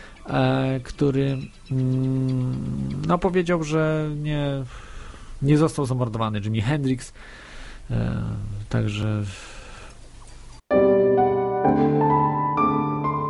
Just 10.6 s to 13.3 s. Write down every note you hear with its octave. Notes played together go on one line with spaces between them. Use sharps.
B2 G3 C4 D5
F#5
D3 A3 C4 G5
A5
B5
D3 A3 C4 D6
C6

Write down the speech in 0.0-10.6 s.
E, który mm, no, powiedział, że nie, nie został zamordowany Jimi Hendrix. E, także